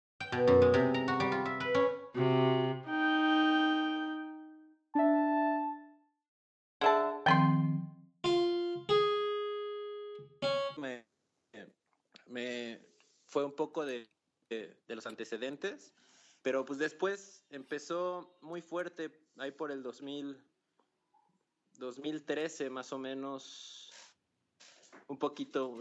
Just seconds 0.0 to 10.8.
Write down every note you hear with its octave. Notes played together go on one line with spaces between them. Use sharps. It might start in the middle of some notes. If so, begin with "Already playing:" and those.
G5
B2
F#2
G#3
C3
A#5
F#4
G3
F4
E5
B4
C#4
C3 F#4
D#4 G5
D4 E5 A5
D3 G#4 E5 A5
D#3 F3 C4 G5 B5 C6
F4
G#4
C#4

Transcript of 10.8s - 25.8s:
me, me fue un poco de, de, los antecedentes, pero pues después empezó muy fuerte, ahí por el 2000, 2013 más o menos, un poquito,